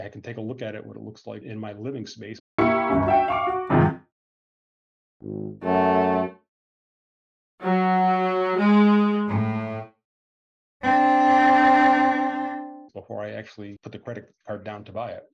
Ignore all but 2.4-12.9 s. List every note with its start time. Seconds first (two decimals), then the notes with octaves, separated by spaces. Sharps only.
2.58 A#3 E4 G4 C#6 C#7
2.90 G1 C#2 C#4
3.06 F#4 E5 G5
3.28 F5 C#6 D6
3.47 F#4
3.70 E2 G2 C3 D#3 F3 G#3
5.21 G#1
5.64 F#2 A3
7.62 F#3
8.58 G#3
9.27 A2
10.83 C4 D4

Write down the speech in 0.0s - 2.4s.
I can take a look at it, what it looks like in my living space